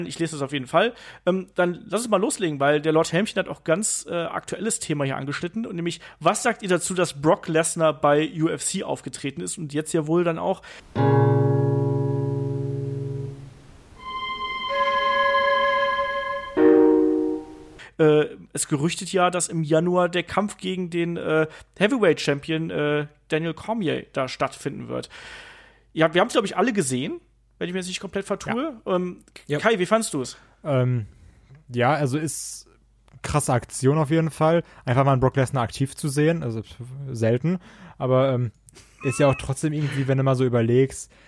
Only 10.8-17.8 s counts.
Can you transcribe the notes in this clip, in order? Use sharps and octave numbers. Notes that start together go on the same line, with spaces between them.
A#2 C#3
C6
C#5
D#4 F#4 G4 A#4 D5